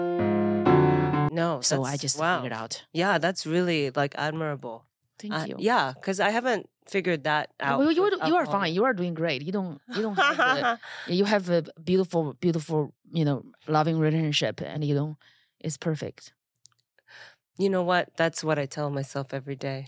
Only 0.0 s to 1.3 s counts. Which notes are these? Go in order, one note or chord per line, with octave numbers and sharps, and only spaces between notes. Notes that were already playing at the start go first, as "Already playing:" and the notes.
Already playing: F3 F4
G#2
F2 D3 F#3 F#4
D3